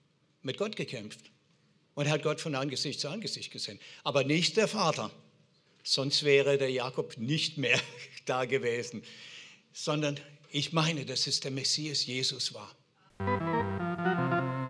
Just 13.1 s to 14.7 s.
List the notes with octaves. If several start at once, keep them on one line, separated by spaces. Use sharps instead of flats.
G2
B3 B4
E3
B4
A#3 A#4
G2
F3
F3
F#3 F#4
C3
F3 F4
C3